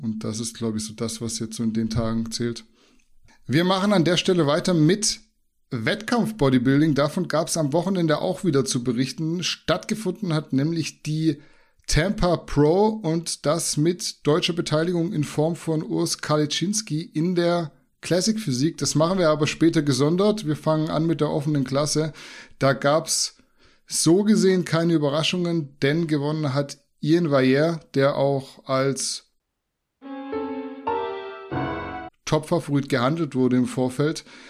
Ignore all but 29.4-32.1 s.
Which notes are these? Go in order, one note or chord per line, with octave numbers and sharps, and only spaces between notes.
C4 C#4
A4
G4 A#4 E5 A5 A#5
F#1 C#2 E4 F#5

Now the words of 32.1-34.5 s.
Topfavorit gehandelt wurde im Vorfeld.